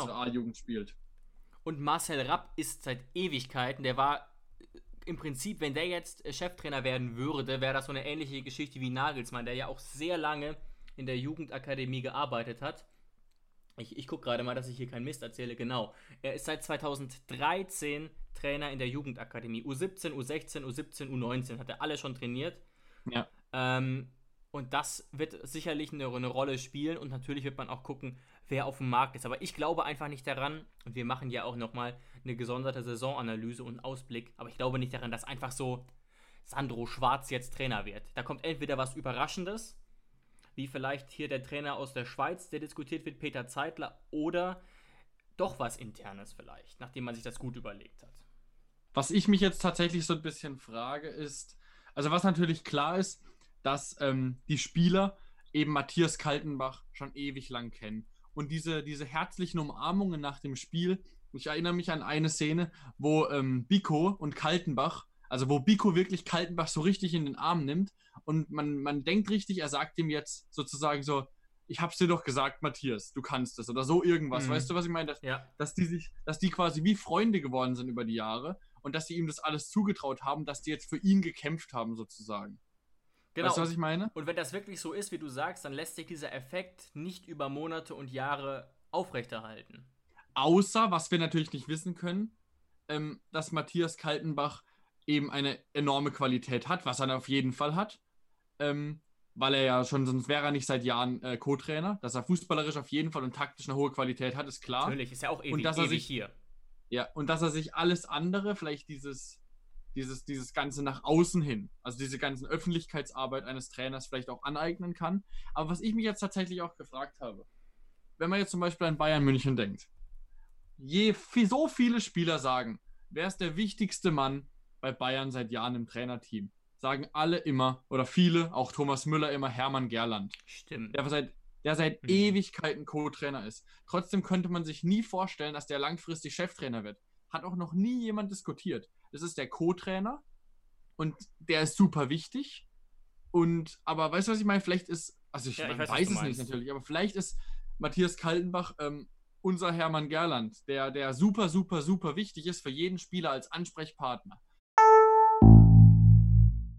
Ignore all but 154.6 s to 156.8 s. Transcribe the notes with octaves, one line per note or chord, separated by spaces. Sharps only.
A4
A1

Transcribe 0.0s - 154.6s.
unsere A-Jugend spielt. Und Marcel Rapp ist seit Ewigkeiten, der war äh, im Prinzip, wenn der jetzt äh, Cheftrainer werden würde, wäre das so eine ähnliche Geschichte wie Nagelsmann, der ja auch sehr lange in der Jugendakademie gearbeitet hat. Ich, ich gucke gerade mal, dass ich hier keinen Mist erzähle. Genau. Er ist seit 2013 Trainer in der Jugendakademie. U17, U16, U17, U19 hat er alle schon trainiert. Ja. Ähm, und das wird sicherlich eine, eine Rolle spielen und natürlich wird man auch gucken, wer auf dem Markt ist. Aber ich glaube einfach nicht daran, und wir machen ja auch nochmal eine gesonderte Saisonanalyse und Ausblick, aber ich glaube nicht daran, dass einfach so Sandro Schwarz jetzt Trainer wird. Da kommt entweder was Überraschendes, wie vielleicht hier der Trainer aus der Schweiz, der diskutiert wird, Peter Zeitler, oder doch was Internes vielleicht, nachdem man sich das gut überlegt hat. Was ich mich jetzt tatsächlich so ein bisschen frage, ist, also was natürlich klar ist, dass ähm, die Spieler eben Matthias Kaltenbach schon ewig lang kennen. Und diese, diese herzlichen Umarmungen nach dem Spiel, ich erinnere mich an eine Szene, wo ähm, Biko und Kaltenbach, also wo Biko wirklich Kaltenbach so richtig in den Arm nimmt und man, man denkt richtig, er sagt ihm jetzt sozusagen so, ich hab's dir doch gesagt, Matthias, du kannst es oder so irgendwas. Mhm. Weißt du, was ich meine? Dass, ja. dass die sich, dass die quasi wie Freunde geworden sind über die Jahre und dass sie ihm das alles zugetraut haben, dass die jetzt für ihn gekämpft haben, sozusagen. Genau. Weißt du, was ich meine? Und wenn das wirklich so ist, wie du sagst, dann lässt sich dieser Effekt nicht über Monate und Jahre aufrechterhalten. Außer, was wir natürlich nicht wissen können, ähm, dass Matthias Kaltenbach eben eine enorme Qualität hat, was er auf jeden Fall hat. Ähm, weil er ja schon, sonst wäre er nicht seit Jahren äh, Co-Trainer. Dass er fußballerisch auf jeden Fall und taktisch eine hohe Qualität hat, ist klar. Natürlich, ist ja auch ewig, und dass er sich, hier. Ja, und dass er sich alles andere, vielleicht dieses, dieses, dieses Ganze nach außen hin, also diese ganzen Öffentlichkeitsarbeit eines Trainers vielleicht auch aneignen kann. Aber was ich mich jetzt tatsächlich auch gefragt habe, wenn man jetzt zum Beispiel an Bayern München denkt, je so viele Spieler sagen, wer ist der wichtigste Mann bei Bayern seit Jahren im Trainerteam? sagen alle immer, oder viele, auch Thomas Müller immer, Hermann Gerland. Stimmt. Der seit, der seit mhm. Ewigkeiten Co-Trainer ist. Trotzdem könnte man sich nie vorstellen, dass der langfristig Cheftrainer wird. Hat auch noch nie jemand diskutiert. Das ist der Co-Trainer und der ist super wichtig. Und, aber weißt du, was ich meine? Vielleicht ist, also ich, ja, ich weiß, weiß es nicht natürlich, aber vielleicht ist Matthias Kaltenbach ähm, unser Hermann Gerland, der, der super, super, super wichtig ist für jeden Spieler als Ansprechpartner